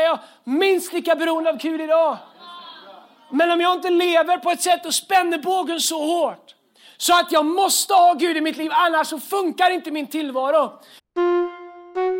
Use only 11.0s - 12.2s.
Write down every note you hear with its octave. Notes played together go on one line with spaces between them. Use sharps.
F4
F#4